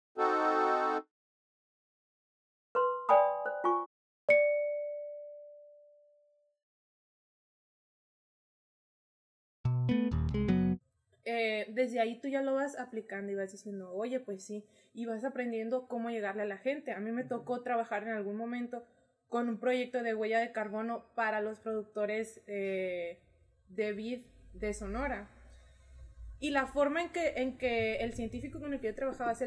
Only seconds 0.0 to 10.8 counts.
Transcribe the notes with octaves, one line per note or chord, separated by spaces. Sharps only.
C4 D#4 F#4 A4
B4 C6
D5 G5 G#5 B5 D#6
C5
F4 G#5 C#6
D5 C#7
B2
A3 B3
D#1 D#2
C2 G#3
F#1 F#3 B3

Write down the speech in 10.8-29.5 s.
eh, desde ahí tú ya lo vas aplicando y vas diciendo, oye, pues sí, y vas aprendiendo cómo llegarle a la gente. A mí me tocó trabajar en algún momento con un proyecto de huella de carbono para los productores eh, de vid de Sonora. Y la forma en que, en que el científico con el que yo trabajaba se